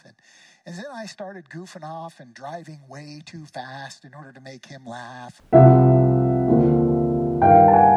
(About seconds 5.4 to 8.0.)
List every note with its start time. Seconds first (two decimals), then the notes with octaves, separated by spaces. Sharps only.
5.53 C2 C3 F3 E5 F#5
6.48 D#2 D3 F3
7.42 G2 D#3 F5 G5
7.68 A5
7.73 F#5 G#5